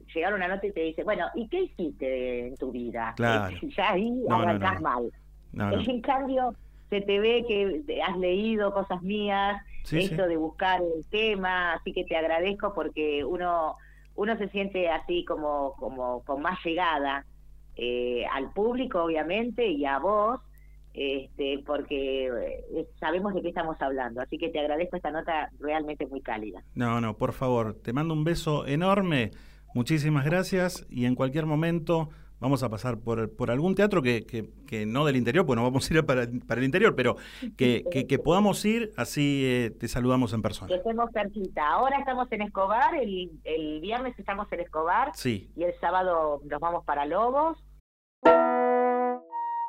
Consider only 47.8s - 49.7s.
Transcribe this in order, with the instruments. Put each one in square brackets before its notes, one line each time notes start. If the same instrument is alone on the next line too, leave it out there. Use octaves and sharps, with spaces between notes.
[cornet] B3 [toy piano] E4 B4 E5
[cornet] A#5